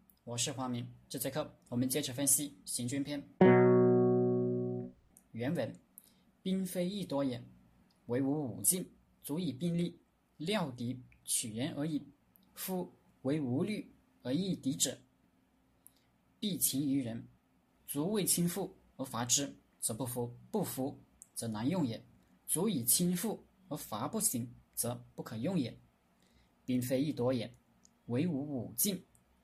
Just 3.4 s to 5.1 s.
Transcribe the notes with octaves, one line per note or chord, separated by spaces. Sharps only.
B2 F#3